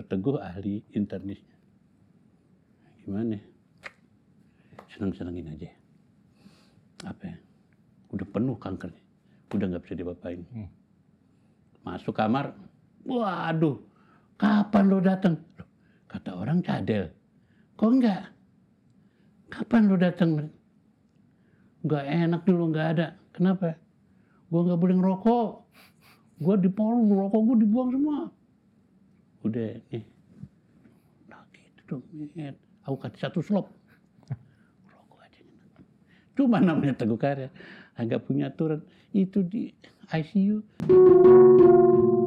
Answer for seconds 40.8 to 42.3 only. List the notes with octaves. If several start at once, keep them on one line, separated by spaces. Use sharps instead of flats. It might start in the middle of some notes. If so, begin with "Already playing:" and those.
Already playing: D#3 F#3 A3
F#4
F4
C#3 F#3 A#3 F#4
F4
A#2 F#3 A3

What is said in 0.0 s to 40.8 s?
Teguh, ahli internisnya. Gimana? Senang-senangin aja. Apa ya? Udah penuh kankernya. Udah nggak bisa dibapain. Hmm. Masuk kamar, waduh, kapan lo datang? Loh, Kata orang cadel. Kok enggak? Kapan lo datang? Nggak enak dulu, nggak ada. Kenapa? Gue nggak boleh ngerokok. Gue di Palu, rokok gue dibuang semua. Udah, nih. Nah gitu dong. Aku kasih satu slop. Cuma namanya Teguh Karya. Agak punya aturan. Itu di ICU.